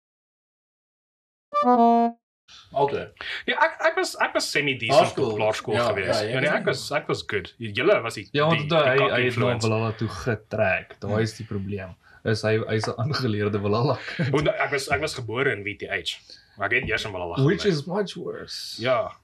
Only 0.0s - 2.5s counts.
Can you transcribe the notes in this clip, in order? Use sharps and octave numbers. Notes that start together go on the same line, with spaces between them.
D5
B3
A#3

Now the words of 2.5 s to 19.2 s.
Altyd. Ja, ek ek was ek was semi decent op laerskool Ja, gewees. ja, Ja, nee, was ek was ek was good. Julle was die Ja, want hy hy het na influence. Valhalla toe getrek. Daai is die probleem. Is hy hy's 'n aangeleerde. Want ek was ek was gebore in WTH. Maar ek het eers in Which gebly. is much worse. Ja.